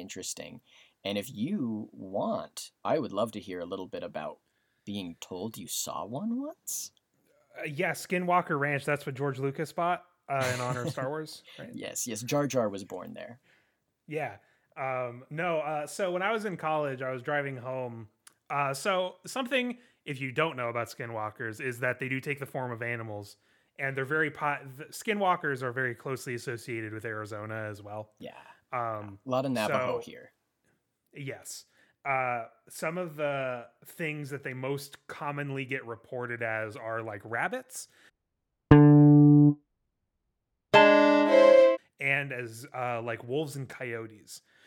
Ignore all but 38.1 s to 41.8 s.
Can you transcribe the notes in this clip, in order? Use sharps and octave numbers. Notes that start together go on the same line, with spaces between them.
D3
G#3 D4 A5
E4 C5 C#5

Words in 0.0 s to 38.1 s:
interesting. And if you want, I would love to hear a little bit about being told you saw one once. Uh, yeah, Skinwalker Ranch. That's what George Lucas bought uh, in honor of Star Wars. Right? yes, yes. Jar Jar was born there. Yeah. Um, no. Uh, so when I was in college, I was driving home. Uh, so something, if you don't know about skinwalkers, is that they do take the form of animals and they're very pot. Skinwalkers are very closely associated with Arizona as well. Yeah, um, a lot of Navajo so, here. Yes, uh, some of the things that they most commonly get reported as are like rabbits